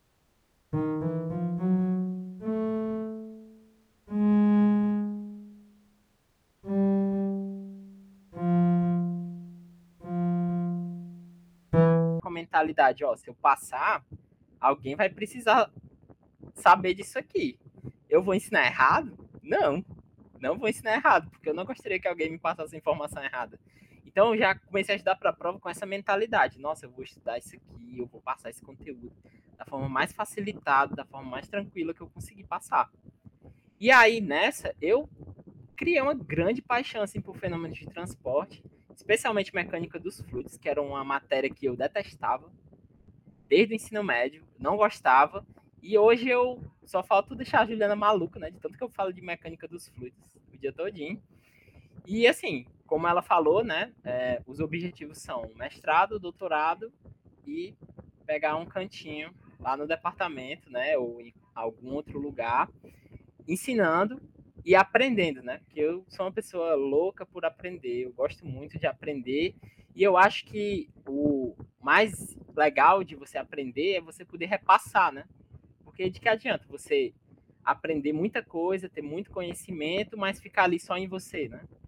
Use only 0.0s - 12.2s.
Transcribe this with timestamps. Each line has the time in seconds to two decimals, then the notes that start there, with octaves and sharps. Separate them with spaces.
0.73 D#3
1.01 E3
1.30 F3
1.59 F#3
2.43 A3
4.12 G#3
6.66 G3
8.36 F3
10.04 F3
11.74 E3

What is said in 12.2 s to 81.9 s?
com a mentalidade, ó, se eu passar, alguém vai precisar saber disso aqui. Eu vou ensinar errado? não, não vou ensinar errado, porque eu não gostaria que alguém me passasse informação errada. Então já comecei a estudar para a prova com essa mentalidade. Nossa, eu vou estudar isso aqui, eu vou passar esse conteúdo da forma mais facilitada, da forma mais tranquila que eu conseguir passar. E aí, nessa, eu criei uma grande paixão assim, por fenômenos de transporte, especialmente mecânica dos fluidos, que era uma matéria que eu detestava desde o ensino médio, não gostava, e hoje eu só falta deixar a Juliana maluca, né? De tanto que eu falo de mecânica dos fluidos o dia todinho. E assim, como ela falou, né? É, os objetivos são mestrado, doutorado e pegar um cantinho lá no departamento, né? Ou em algum outro lugar, ensinando e aprendendo, né? Porque eu sou uma pessoa louca por aprender, eu gosto muito de aprender e eu acho que o mais legal de você aprender é você poder repassar, né? Porque de que adianta você aprender muita coisa, ter muito conhecimento, mas ficar ali só em você, né?